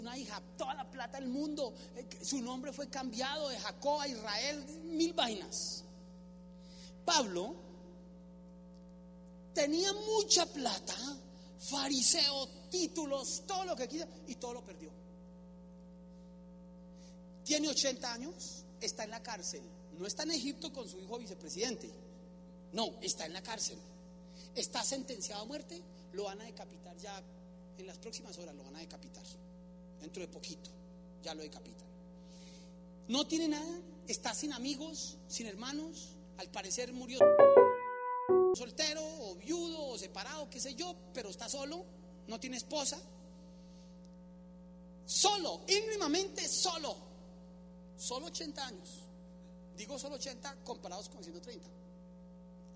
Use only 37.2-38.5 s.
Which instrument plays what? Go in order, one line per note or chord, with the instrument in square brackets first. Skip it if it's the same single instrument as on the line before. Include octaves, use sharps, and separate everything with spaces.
[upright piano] D5
C#5
B4
F#4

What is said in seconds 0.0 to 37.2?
una hija, toda la plata del mundo. Su nombre fue cambiado de Jacob a Israel, mil vainas. Pablo tenía mucha plata, fariseo, títulos, todo lo que quiera, y todo lo perdió. Tiene 80 años, está en la cárcel. No está en Egipto con su hijo vicepresidente. No, está en la cárcel. Está sentenciado a muerte, lo van a decapitar ya en las próximas horas lo van a decapitar. Dentro de poquito, ya lo decapitan. No tiene nada, está sin amigos, sin hermanos. Al parecer murió